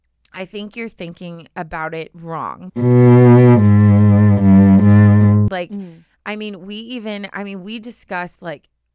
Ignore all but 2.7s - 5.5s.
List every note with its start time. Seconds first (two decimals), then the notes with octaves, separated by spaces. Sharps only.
2.81 B2
3.61 G#2
4.41 G2
4.83 G#2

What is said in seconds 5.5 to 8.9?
Like, mm. I mean, we even, I mean, we discussed like